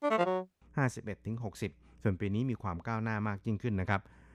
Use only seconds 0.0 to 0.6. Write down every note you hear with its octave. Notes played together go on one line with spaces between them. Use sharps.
D4
A3
F3
F#3